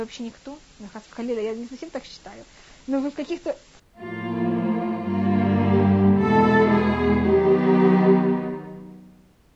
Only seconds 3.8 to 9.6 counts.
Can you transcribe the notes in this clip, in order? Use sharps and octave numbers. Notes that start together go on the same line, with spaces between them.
A2 F3 A#3 F4
F4
G2 D3 G3 A#3
G4
E2 B2 G#3 A4
G#4
D#3 F#3 B3 D#4 G4